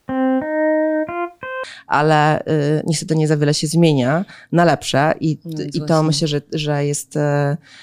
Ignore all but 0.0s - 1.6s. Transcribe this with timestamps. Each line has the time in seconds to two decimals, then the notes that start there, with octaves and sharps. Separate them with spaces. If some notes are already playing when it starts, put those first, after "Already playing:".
0.09 C4
0.42 D#4
1.09 F4
1.43 C5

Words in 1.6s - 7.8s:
ale y, niestety nie za wiele się zmienia na lepsze i, no, i to myślę, że, że jest e,